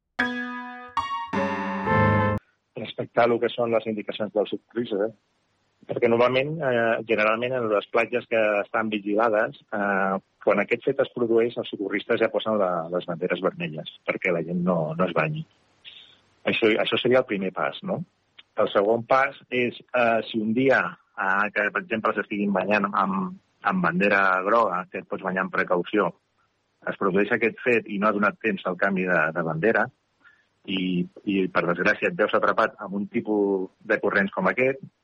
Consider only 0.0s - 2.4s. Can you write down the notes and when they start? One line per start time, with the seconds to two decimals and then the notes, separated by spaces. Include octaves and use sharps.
0.19 B3 G#6
0.97 A#5 C#6
1.33 G2 G#3 C#4
1.86 D#2 G#2 A4 C5